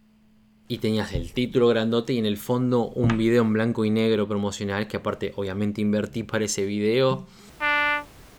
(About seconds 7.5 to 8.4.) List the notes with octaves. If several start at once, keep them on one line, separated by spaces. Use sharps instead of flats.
D4